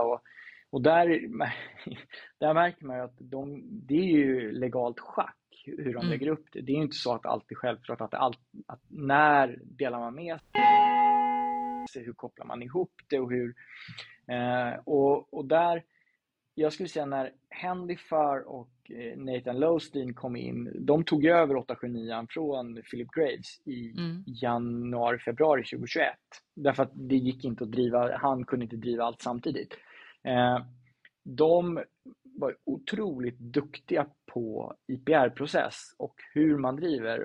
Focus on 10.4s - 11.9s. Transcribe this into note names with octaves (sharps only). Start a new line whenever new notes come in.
B3 G#4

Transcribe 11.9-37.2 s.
sig, hur kopplar man ihop det och hur... Eh, och, och där jag skulle säga när Hendy Farr och eh, Nathan Lowstein kom in, de tog över 879 från Philip Graves i mm. januari, februari 2021. Därför att det gick inte att driva, han kunde inte driva allt samtidigt. Eh, de var otroligt duktiga på IPR-process och hur man driver.